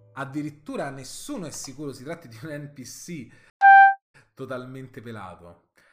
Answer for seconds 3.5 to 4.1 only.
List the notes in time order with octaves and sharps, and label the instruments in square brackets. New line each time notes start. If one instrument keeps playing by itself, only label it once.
[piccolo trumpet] G5